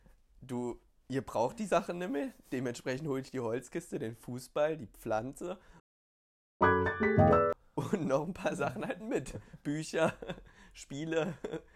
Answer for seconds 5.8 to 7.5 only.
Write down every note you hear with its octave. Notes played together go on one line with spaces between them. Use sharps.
F#2 A4 B5 D6 F#6 G#6
A6
A3 G4 G#4 B6
E1 E3 A3 D#5 F5 G5
G#4 B4 D5 E6